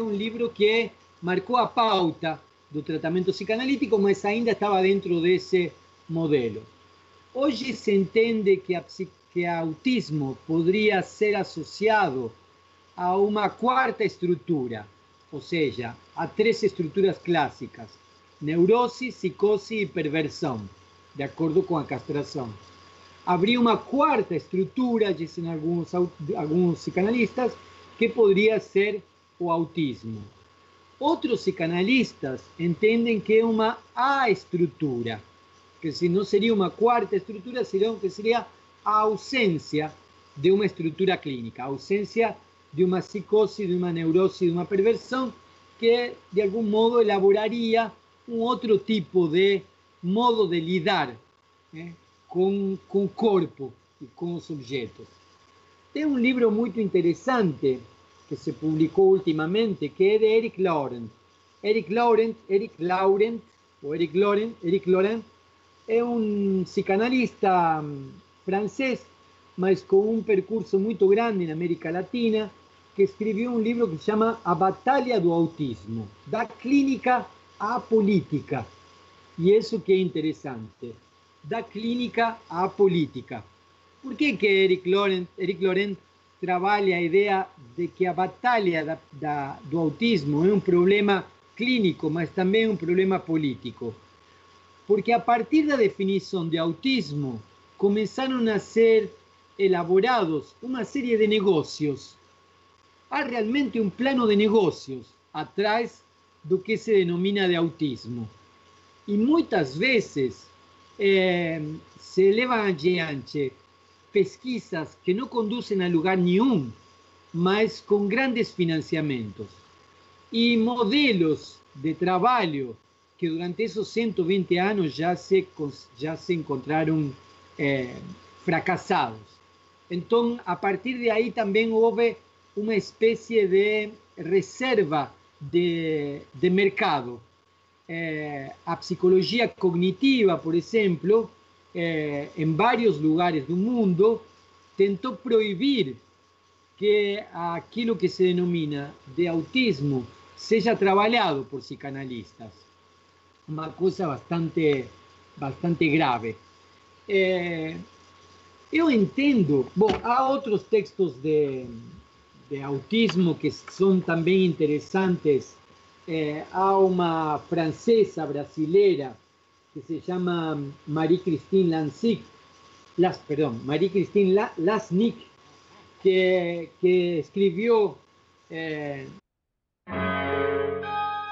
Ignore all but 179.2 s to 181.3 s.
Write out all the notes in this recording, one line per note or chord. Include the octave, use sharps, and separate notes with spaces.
F#2 C#3
G#4 A4
G#5 D#6 G6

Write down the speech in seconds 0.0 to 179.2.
é um livro que marcou a pauta do tratamento psicanalítico, mas ainda estava dentro desse modelo. Hoje se entende que a, que a autismo poderia ser associado a uma quarta estrutura, ou seja, a três estruturas clássicas: neurose, psicose e perversão de acordo com a castração. Habría uma quarta estrutura, dizem alguns, alguns psicanalistas, que poderia ser o autismo. Outros psicanalistas entendem que é uma A-estrutura, que se não seria uma quarta estrutura, senão que seria a ausência de uma estrutura clínica, a ausência de uma psicose, de uma neurose, de uma perversão, que de algum modo elaboraria um outro tipo de modo de lidar né, com, com o corpo e com os objetos. Tem um livro muito interessante que se publicou ultimamente, que é de Eric Laurent. Eric Laurent, Eric Laurent, ou Eric Laurent, Eric Laurent é um psicanalista hum, francês, mas com um percurso muito grande na América Latina, que escreveu um livro que se chama A Batalha do Autismo, da clínica à política. E isso que é interessante, da clínica à política. Por que, que Eric Laurent, Eric Laurent trabalha a ideia de que a batalha da, da, do autismo é um problema clínico, mas também um problema político? Porque a partir da definição de autismo, começaram a ser elaborados uma série de negócios. Há realmente um plano de negócios atrás do que se denomina de autismo. E muitas vezes é, se levam adiante pesquisas que não conduzem a lugar nenhum, mas com grandes financiamentos. E modelos de trabalho que durante esses 120 anos já se, já se encontraram é, fracassados. Entonces, a partir de ahí también hubo una especie de reserva de, mercado. Eh, a psicología cognitiva, por ejemplo, eh, en varios lugares del mundo, tentó prohibir que aquello que se denomina de autismo sea trabajado por psicanalistas. Una cosa bastante, bastante grave. Eh, yo entiendo, bueno, hay otros textos de, de autismo que son también interesantes. Eh, hay una francesa brasilera que se llama Marie-Christine Lansik, Las, perdón, Marie-Christine Lasnik, que, que escribió eh,